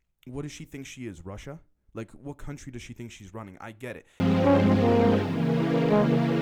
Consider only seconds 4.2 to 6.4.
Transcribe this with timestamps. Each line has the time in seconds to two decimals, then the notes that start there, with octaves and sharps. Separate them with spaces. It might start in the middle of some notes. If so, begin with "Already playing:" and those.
Already playing: G2 F3 G#3 C4
4.45 C#4
4.81 A#3
5.18 C#3 E3 A#3
5.91 G#3